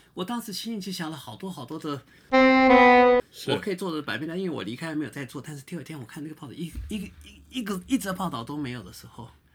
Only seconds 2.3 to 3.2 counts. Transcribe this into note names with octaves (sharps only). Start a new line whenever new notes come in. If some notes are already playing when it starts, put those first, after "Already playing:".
C4
B3